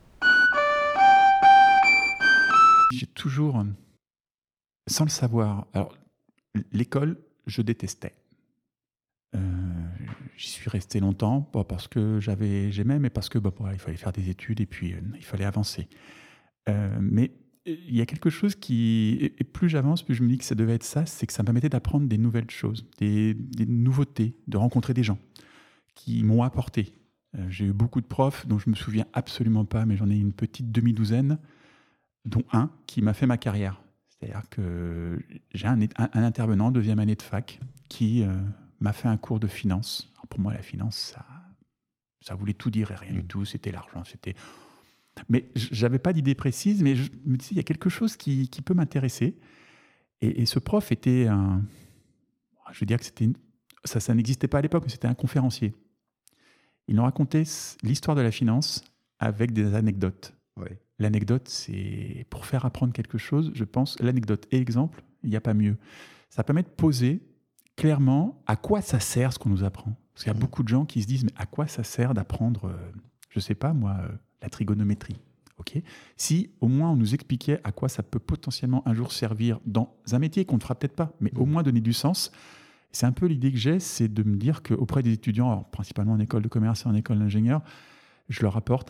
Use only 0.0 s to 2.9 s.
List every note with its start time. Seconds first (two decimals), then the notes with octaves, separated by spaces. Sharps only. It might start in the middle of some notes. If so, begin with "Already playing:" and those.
0.23 F#6
0.55 D5
0.98 G5
1.43 G5
1.85 D7
2.21 G6
2.52 E6